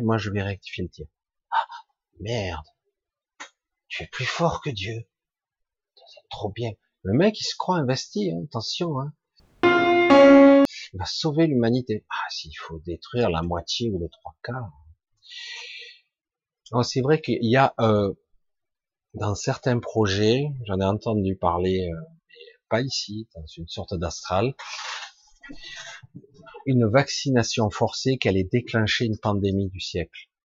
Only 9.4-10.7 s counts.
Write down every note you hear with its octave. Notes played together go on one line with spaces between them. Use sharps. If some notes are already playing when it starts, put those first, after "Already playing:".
F4
C#4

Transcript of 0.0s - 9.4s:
Moi, je vais rectifier le tir. Ah, merde. Tu es plus fort que Dieu. Trop bien. Le mec, il se croit investi, hein, attention, hein.